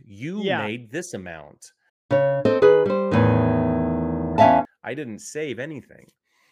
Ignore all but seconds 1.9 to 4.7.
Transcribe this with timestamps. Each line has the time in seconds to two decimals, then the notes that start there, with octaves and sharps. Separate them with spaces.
2.11 C#3 C#5
2.45 C4 A4 C5 D#5
2.62 D#3 G#4 B4
2.86 G3 C5
3.11 E2 A2 D#3
4.38 E2 C#4 E5 F5 A5